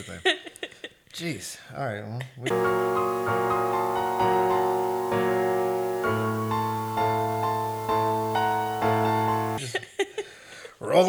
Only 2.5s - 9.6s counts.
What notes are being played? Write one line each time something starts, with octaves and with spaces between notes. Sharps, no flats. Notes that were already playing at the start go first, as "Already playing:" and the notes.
Already playing: A#2 F#3 A#3 D#6
C#6 F6
C6 D#6
A#2 F#3 A#3 C#6 F6
C6 D#6
A5 C6
F#5 A#5
A#2 F#3 A#3 F#5 A#5
A5 C6
A#2 F#3 A#3
A2 A3 C#6 F6
A5 C6
A2 A3 F5 A5
A5 C6
A2 A3 A5 C6
F#5 A#5
A2 A3 F5 A5
F5 A5
A5 C6